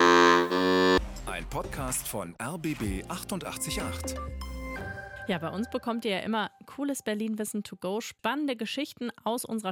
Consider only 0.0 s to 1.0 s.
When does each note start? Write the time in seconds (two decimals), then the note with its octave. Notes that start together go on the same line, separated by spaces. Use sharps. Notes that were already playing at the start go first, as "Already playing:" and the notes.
Already playing: F2
0.51 F#2